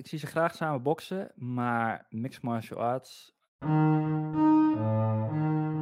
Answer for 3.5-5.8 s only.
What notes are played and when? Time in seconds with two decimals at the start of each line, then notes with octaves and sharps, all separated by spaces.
3.63 D#3
4.35 D#4
4.77 A2
5.31 D#3